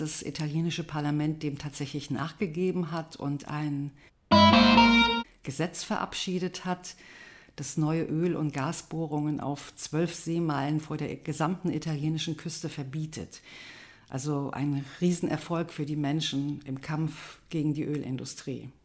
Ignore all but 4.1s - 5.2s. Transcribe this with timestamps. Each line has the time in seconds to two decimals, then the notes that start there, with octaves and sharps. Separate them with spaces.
4.32 G2 G#3 E4
4.53 G#1 G#2 A#3 C5
4.77 A#4